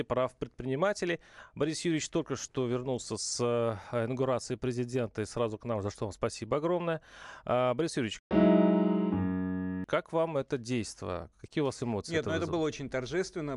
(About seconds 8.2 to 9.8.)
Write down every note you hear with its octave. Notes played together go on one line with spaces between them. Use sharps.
F#3 G#3 D#4 E4
F#2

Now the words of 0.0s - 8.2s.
прав предпринимателей. Борис Юрьевич только что вернулся с э, инаугурации президента и сразу к нам, за что вам спасибо огромное. А, Борис Юрьевич,